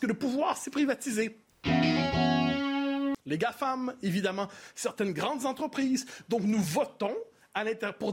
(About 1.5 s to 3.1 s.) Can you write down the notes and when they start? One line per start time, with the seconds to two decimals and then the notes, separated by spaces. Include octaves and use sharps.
1.66 F#2 C#3 E3 B3
1.83 D#3
1.97 C#4
2.13 F#2 E3 B3 C#4